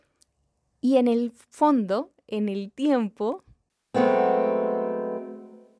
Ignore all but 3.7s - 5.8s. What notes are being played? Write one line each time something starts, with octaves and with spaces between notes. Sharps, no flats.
F#3 G#3 A3 B3 C4